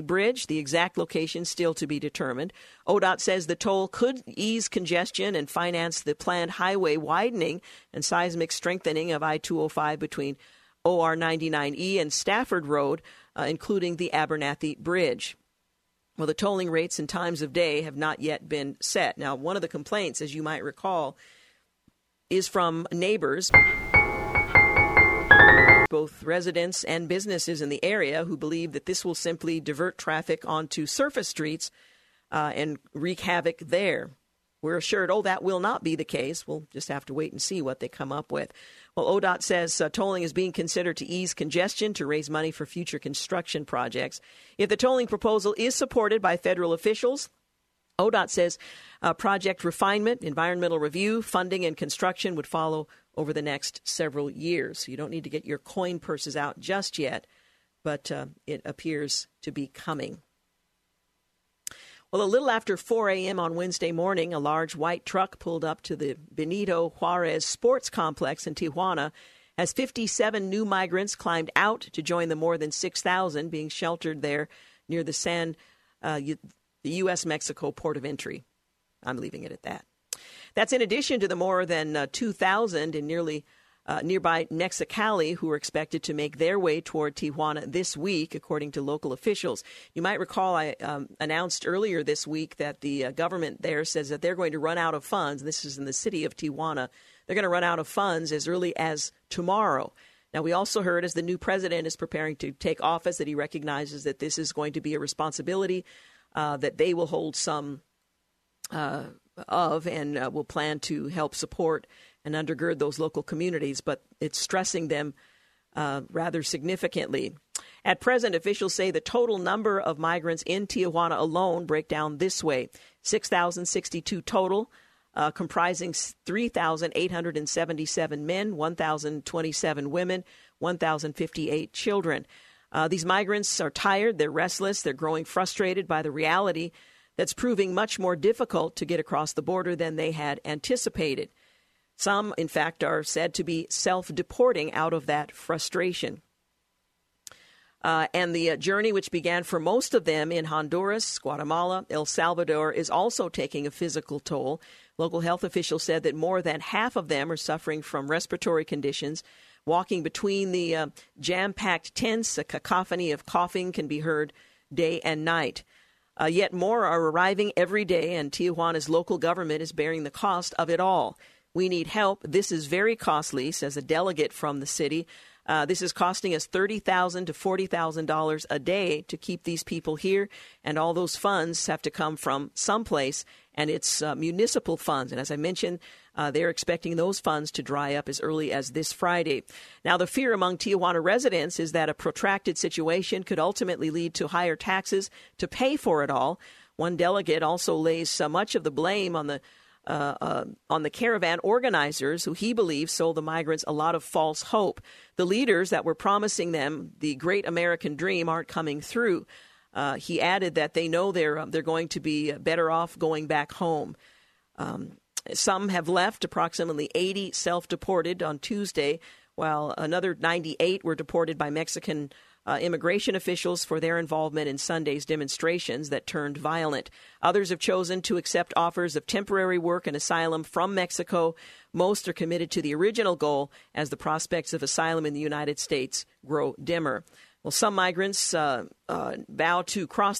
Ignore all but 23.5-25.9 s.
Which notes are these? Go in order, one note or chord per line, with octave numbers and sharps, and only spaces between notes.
C7
C#7
C#7
C7
C#7
C7
G#6
A6
A#6
B6
C7